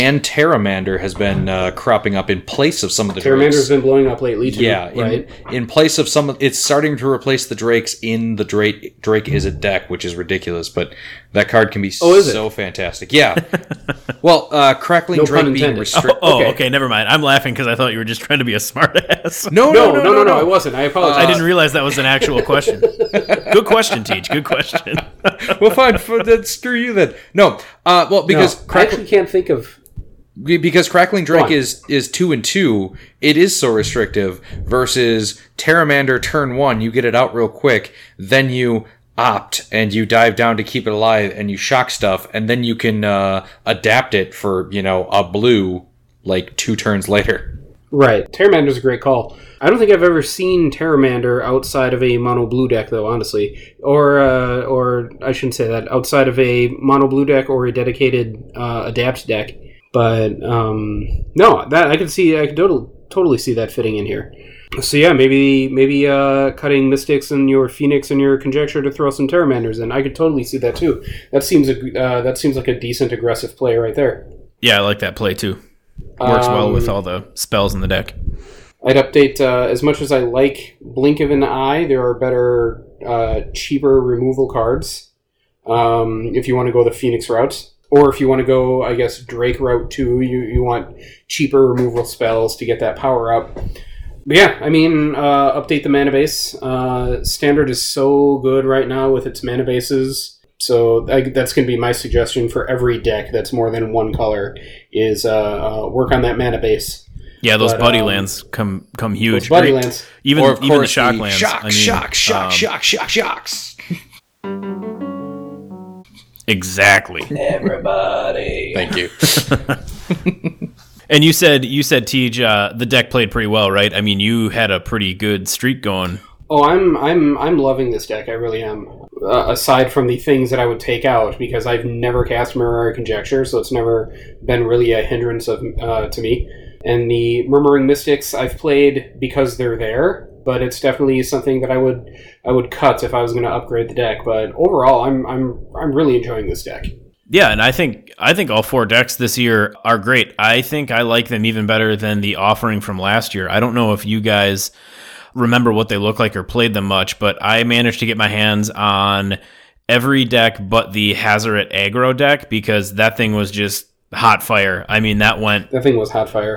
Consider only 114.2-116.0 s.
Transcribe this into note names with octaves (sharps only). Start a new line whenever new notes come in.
G2 G3
G3
F#3
A3
G2
C#4
D3
G2
F#3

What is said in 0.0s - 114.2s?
And Pteramander has been uh, cropping up in place of some of the Pteramander's drakes. been blowing up lately too. Yeah, in, right. in place of some, of, it's starting to replace the drakes in the Drake Drake is a deck, which is ridiculous. But that card can be Oh, is it? so fantastic. Yeah. well, uh, crackling No Drake being restricted. Oh, Okay. okay. never mind. I'm laughing because I thought you were just trying to be a smartass. No, No, no, no, no, I wasn't. I apologize. I didn't realize that was an actual question. Good question, Tej. Good question. well, fine. f- Then screw you then. No. Uh, well, because No, I actually can't think of. because crackling drake is is two and two it is so restrictive versus pteramander turn one you get it out real quick then you opt and you dive down to keep it alive and you shock stuff and then you can uh, adapt it for you know a blue like two turns later Right, Pteramander's a great call. I don't think I've ever seen Pteramander outside of a mono blue deck, though. Honestly, or uh, or I shouldn't say that outside of a mono blue deck or a dedicated uh, adapt deck. But um, no, that I could see. I could totally totally see that fitting in here. So yeah, maybe maybe uh, cutting Mystics and your Phoenix and your Conjecture to throw some Pteramanders in. I could totally see that too. That seems a, uh, that seems like a decent aggressive play right there. Yeah, I like that play too. Works well with Um, all the spells in the deck. I'd update uh, as much as I like Blink of an Eye. There are better, uh, cheaper removal cards um, if you want to go the Phoenix route, or if you want to go, I guess Drake route too. You you want cheaper removal spells to get that power up. But yeah, I mean, uh, update the mana base. Uh, standard is so good right now with its mana bases. So I, that's going to be my suggestion for every deck that's more than one color is uh, uh, work on that mana base. Yeah, those but, buddy um, lands come come huge. Those buddy Great. lands. Even or of even the shock the lands. shock I mean, shock shock um, shock shock shocks